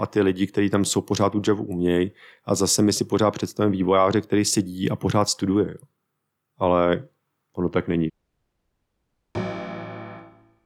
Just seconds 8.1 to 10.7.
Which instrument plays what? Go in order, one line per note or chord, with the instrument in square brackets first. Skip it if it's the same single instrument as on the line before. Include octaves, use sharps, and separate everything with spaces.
[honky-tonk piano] A1 F#3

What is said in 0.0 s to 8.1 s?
a ty lidi, kteří tam jsou, pořád tu Javu umějí a zase my si pořád představíme vývojáře, který sedí a pořád studuje. Jo. Ale ono tak není.